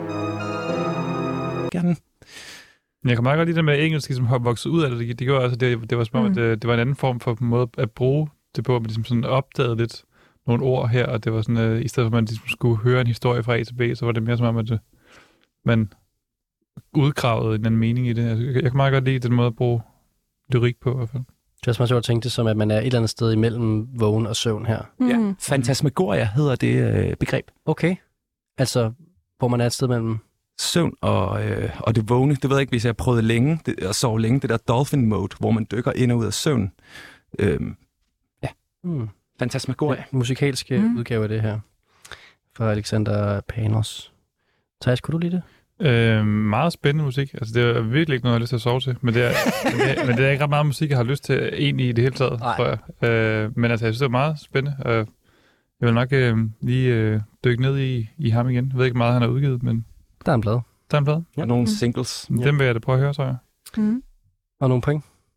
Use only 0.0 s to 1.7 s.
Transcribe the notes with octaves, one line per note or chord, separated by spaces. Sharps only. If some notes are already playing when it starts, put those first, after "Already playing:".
Already playing: G#2 E3
D#6
F6
F2 C3 E3 D#6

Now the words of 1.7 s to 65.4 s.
gerne. Jeg kan meget godt lide det med at engelsk, ligesom har vokset ud af det. Det, det, gjorde også, at det, det var som om, Mm. mm. det, det var en anden form for måde at bruge det på. at Man ligesom sådan opdagede lidt nogle ord her, og det var sådan, øh, i stedet for at man ligesom skulle høre en historie fra A til B, så var det mere som om, at øh, man udgravede en anden mening i det. Altså, jeg, jeg kan meget godt lide den måde at bruge lyrik på i hvert fald. Det er også meget sjovt at tænke det som, at man er et eller andet sted imellem vågen og søvn her. Mm. Ja. Fantasmagoria hedder det øh, begreb. Okay. Altså, hvor man er et sted mellem... Søvn og, øh, og det vågne. Det ved jeg ikke, hvis jeg har prøvet længe, det, at sove længe. Det der dolphin mode, hvor man dykker ind og ud af søvn. Øhm, Hmm. Fantasmagoria. Ja, musikalske Mm. mm. udgave af det her. Fra Alexander Panos. Thijs, kunne du lide det? Øh, meget spændende musik. Altså, det er virkelig ikke noget, jeg har lyst til at sove til. Men det er, men det er, men det er ikke ret meget musik, jeg har lyst til egentlig i det hele taget, Nej. tror jeg. Øh, men altså, jeg synes, det er meget spændende. Og jeg vil nok øh, lige øh, dykke ned i, i ham igen. Jeg ved ikke hvor meget, han har udgivet, men Der er en plade. der er en plade. Ja. Og nogle Mm. singles. Ja. Dem vil jeg da prøve at høre, tror jeg. Mm. Og nogle point.